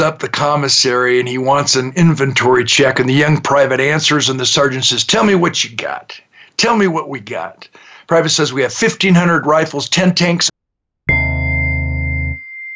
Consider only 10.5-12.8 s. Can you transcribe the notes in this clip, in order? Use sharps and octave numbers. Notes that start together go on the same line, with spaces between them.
D#2 C3 C7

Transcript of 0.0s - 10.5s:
up the commissary and he wants an inventory check and the young private answers and the sergeant says tell me what you got. Tell me what we got. Private says we have 1500 rifles 10 tanks